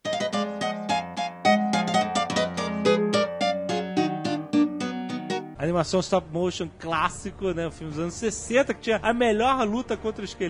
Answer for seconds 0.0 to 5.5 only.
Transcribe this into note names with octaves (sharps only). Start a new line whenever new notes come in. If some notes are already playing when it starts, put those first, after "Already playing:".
F2 D#5
F5
B4 D#5
G#3 D5 F5
F3 D#5 F#5
F2 F5 G#5
F2 F5 G#5
G#3 D#5 F#5
F3 F5 G#5
F5
D#5 F#5
F2
D5 F5
F2
B4 D#5
G#3 A#4 D5
F3 G#4 B4
F2 A#4 D5
F#2 D5 F5
F#3 F4 G#4
D#3 D#4 F#4
F#2 D4 F4
F#2 A#3 D4
F#3 B3
D#3 B3
F#4 A#4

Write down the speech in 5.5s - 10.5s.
Animação stop motion clássico, né? O filme dos anos 60, que tinha a melhor luta contra